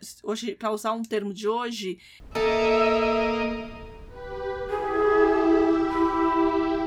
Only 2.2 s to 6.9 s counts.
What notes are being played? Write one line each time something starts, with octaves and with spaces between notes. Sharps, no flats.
A#3 A4 D#5 E5
G4 B4
E4 G4 G#4 E5
B5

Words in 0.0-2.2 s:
hoje para usar um termo de hoje,